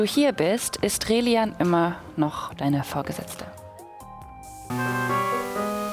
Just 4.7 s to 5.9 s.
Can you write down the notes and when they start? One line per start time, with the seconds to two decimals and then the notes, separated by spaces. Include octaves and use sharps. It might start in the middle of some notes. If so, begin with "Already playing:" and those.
Already playing: B2
4.78 C5
4.86 G3
4.93 C5
5.09 G3 C#5
5.24 C#5
5.32 B3
5.55 G#3 D#5